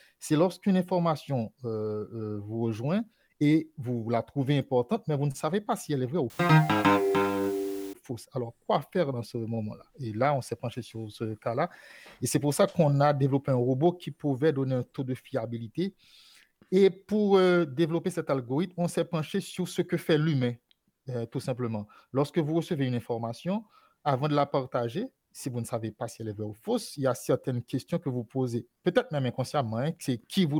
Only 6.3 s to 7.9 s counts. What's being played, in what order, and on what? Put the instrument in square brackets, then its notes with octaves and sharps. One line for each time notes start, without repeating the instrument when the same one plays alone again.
[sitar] F3
D#3
G#2
G2
G2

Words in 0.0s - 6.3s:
c'est lorsqu'une information euh, euh vous rejoint et vous la trouvez importante, mais vous ne savez pas si elle est vraie ou